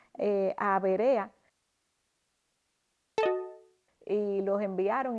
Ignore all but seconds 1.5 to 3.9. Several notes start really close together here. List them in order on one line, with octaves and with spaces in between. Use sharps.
A4 A5 D#5 F#4